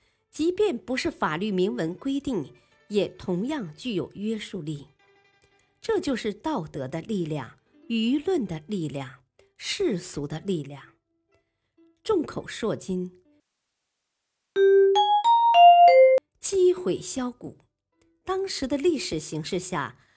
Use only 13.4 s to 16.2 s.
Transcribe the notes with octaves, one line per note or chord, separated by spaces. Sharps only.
G4
G#5
A#5
F5
C5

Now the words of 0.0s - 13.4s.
即便不是法律明文规定，也同样具有约束力。这就是道德的力量、舆论的力量、世俗的力量。众口铄金，